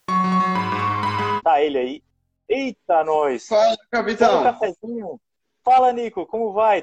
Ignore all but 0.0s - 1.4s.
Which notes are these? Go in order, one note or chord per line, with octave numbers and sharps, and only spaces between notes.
F#3 C#6
F#3
C#6
F#3
G#2 B5
G#2
C#6
G#2
G#2 B5
G#3 B5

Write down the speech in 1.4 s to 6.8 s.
Tá ele aí. Eita, nós! Fala, capitão! Um cafezinho. Fala, Nico, como vai?